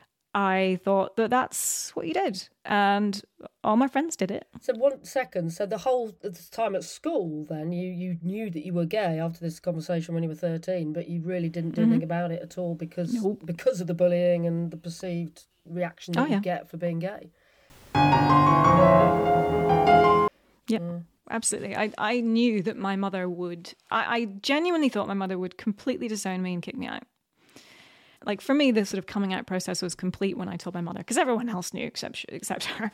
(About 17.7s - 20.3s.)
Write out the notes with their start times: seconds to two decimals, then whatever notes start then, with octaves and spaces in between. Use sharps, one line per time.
17.95 G1 G#5
18.12 G1 A#5
18.29 G1 C6
18.46 E3 C#6
18.64 F2 C#6
18.76 C#5
18.82 E3 E5
19.00 G#3 F5
19.17 G#3
19.25 F5
19.34 E2
19.52 G#3
19.69 E3 G5
19.87 G#3 F5
20.04 C6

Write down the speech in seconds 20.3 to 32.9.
Yeah absolutely. I, I knew that my mother would, I, I genuinely thought my mother would completely disown me and kick me out. Like for me, the sort of coming out process was complete when I told my mother, because everyone else knew except except her.